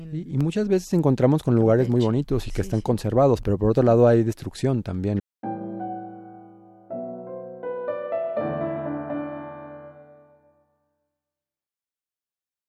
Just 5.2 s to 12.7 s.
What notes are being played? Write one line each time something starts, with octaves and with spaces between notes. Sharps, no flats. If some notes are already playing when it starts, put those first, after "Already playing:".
A2 E3 G3 G5
F#5
B2 F#3 B3 E5
C5
B4
D5
E5
E2 D3 A3 D5
E4
E4
D4
D4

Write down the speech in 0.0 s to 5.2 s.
En... Y, muchas veces encontramos con lugares muy bonitos y que están conservados, pero por otro lado hay destrucción también.